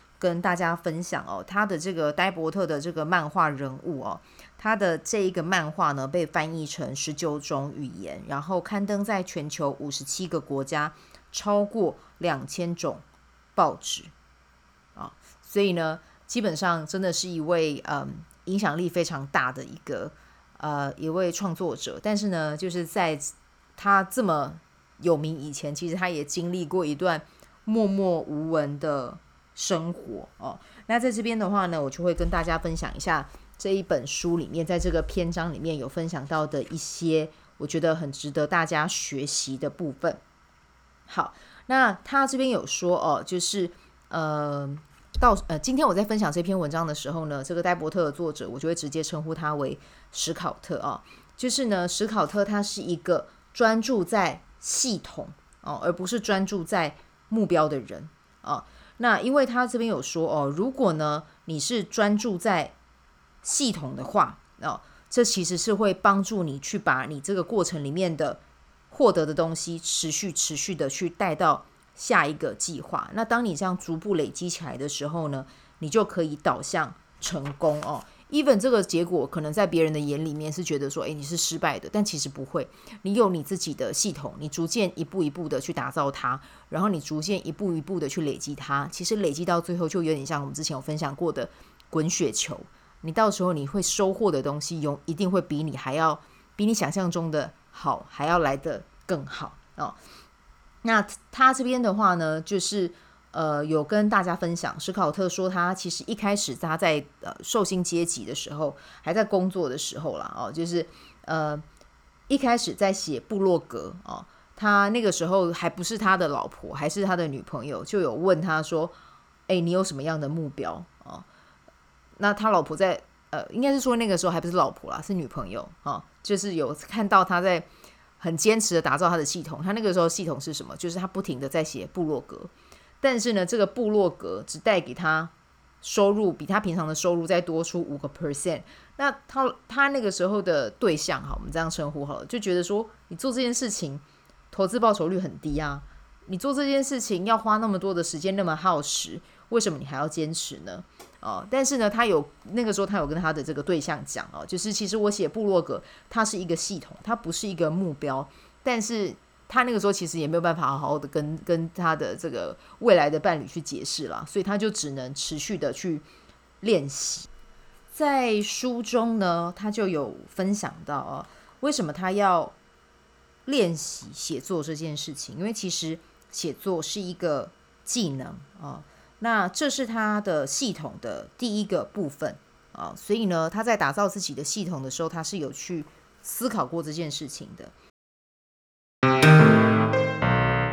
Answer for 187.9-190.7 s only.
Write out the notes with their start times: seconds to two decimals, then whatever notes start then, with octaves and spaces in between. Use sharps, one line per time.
189.03 C3
189.22 D#3
189.39 A2 C3 A3
189.93 C5
190.22 B1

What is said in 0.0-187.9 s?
跟大家分享哦，他的这个呆伯特的这个漫画人物哦，他的这一个漫画呢被翻译成十九种语言，然后刊登在全球五十七个国家，超过两千种报纸啊，所以呢，基本上真的是一位嗯影响力非常大的一个呃一位创作者，但是呢，就是在。他这么有名以前，其实他也经历过一段默默无闻的生活哦。那在这边的话呢，我就会跟大家分享一下这一本书里面，在这个篇章里面有分享到的一些我觉得很值得大家学习的部分。好，那他这边有说哦，就是呃，到呃，今天我在分享这篇文章的时候呢，这个戴伯特的作者，我就会直接称呼他为史考特啊、哦。就是呢，史考特他是一个。专注在系统哦，而不是专注在目标的人啊。那因为他这边有说哦，如果呢你是专注在系统的话哦，这其实是会帮助你去把你这个过程里面的获得的东西持续持续的去带到下一个计划。那当你这样逐步累积起来的时候呢，你就可以导向成功哦。Even 这个结果可能在别人的眼里面是觉得说，诶，你是失败的，但其实不会。你有你自己的系统，你逐渐一步一步的去打造它，然后你逐渐一步一步的去累积它。其实累积到最后，就有点像我们之前有分享过的滚雪球。你到时候你会收获的东西，有一定会比你还要比你想象中的好，还要来得更好哦。那他这边的话呢，就是。呃，有跟大家分享，史考特说他其实一开始他在呃受薪阶级的时候，还在工作的时候啦，哦，就是呃一开始在写布洛格哦，他那个时候还不是他的老婆，还是他的女朋友，就有问他说：“哎，你有什么样的目标？”哦，那他老婆在呃，应该是说那个时候还不是老婆啦，是女朋友，哦，就是有看到他在很坚持的打造他的系统。他那个时候系统是什么？就是他不停的在写布洛格。但是呢，这个部落格只带给他 收入比他平常的收入再多出五个 percent。那他他那个时候的对象，哈，我们这样称呼好了，就觉得说，你做这件事情投资报酬率很低啊，你做这件事情要花那么多的时间，那么耗时，为什么你还要坚持呢？哦，但是呢，他有那个时候他有跟他的这个对象讲哦，就是其实我写部落格，它是一个系统，它不是一个目标。但是他那个时候其实也没有办法好好的跟跟他的这个未来的伴侣去解释了，所以他就只能持续的去练习。在书中呢，他就有分享到啊，为什么他要练习写作这件事情？因为其实写作是一个技能啊。那这是他的系统的第一个部分啊，所以呢，他在打造自己的系统的时候，他是有去思考过这件事情的。